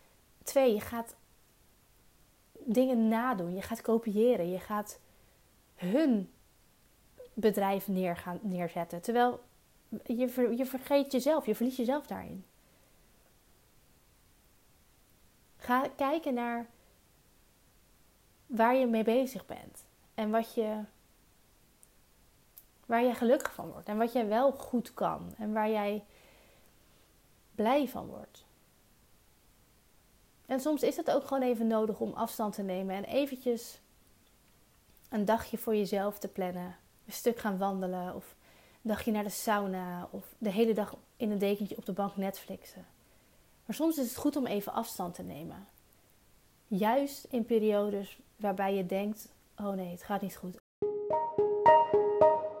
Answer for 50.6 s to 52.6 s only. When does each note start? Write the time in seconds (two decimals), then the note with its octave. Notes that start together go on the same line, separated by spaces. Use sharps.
50.82 G#4
51.10 D#5 A#5
51.38 G#4
51.66 D#5 A#5
51.94 G#4
52.21 D#5 A#5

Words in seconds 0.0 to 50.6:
Twee, je gaat dingen nadoen, je gaat kopiëren, je gaat hun bedrijf neer gaan, neerzetten. Terwijl je, je vergeet jezelf, je verliest jezelf daarin. Ga kijken naar waar je mee bezig bent en wat je, waar je gelukkig van wordt en wat jij wel goed kan en waar jij blij van wordt. En soms is het ook gewoon even nodig om afstand te nemen en eventjes een dagje voor jezelf te plannen. Een stuk gaan wandelen of dagje naar de sauna of de hele dag in een dekentje op de bank Netflixen. Maar soms is het goed om even afstand te nemen. Juist in periodes waarbij je denkt: oh nee, het gaat niet goed.